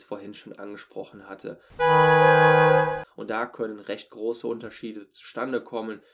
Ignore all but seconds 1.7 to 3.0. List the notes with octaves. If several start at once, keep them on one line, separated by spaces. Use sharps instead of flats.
D#3 B4 G#5 B5
C5